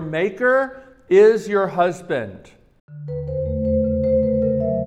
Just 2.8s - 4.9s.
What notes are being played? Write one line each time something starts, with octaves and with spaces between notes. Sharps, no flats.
D3
D#2 B4
E2 C5
A3
A3 C5
C#3
A3 C5
C#3 B4
C#3 A#4
F#3 E5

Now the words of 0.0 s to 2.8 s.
Maker is your husband,